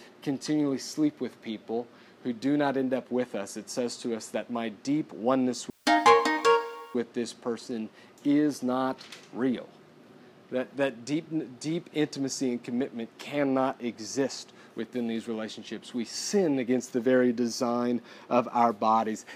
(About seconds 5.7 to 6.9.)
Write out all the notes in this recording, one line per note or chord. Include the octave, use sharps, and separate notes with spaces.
D#4 F5 G#5
A#4 C#5 G#5 C6
D#4
A#4 C#5